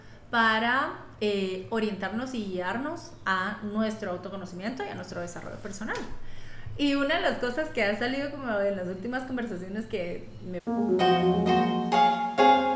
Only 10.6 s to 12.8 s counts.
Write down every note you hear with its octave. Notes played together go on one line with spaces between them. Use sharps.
A#3
G#3
F#3
F3 F#4 C5 D#5
F3
F#3
G#3
A#3 F#4 C5 D#5
G#4 C#5 F5
C4 G#4 C#5 F5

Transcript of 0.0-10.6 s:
para eh, orientarnos y guiarnos a nuestro autoconocimiento y a nuestro desarrollo personal. Y una de las cosas que ha salido como en las últimas conversaciones que me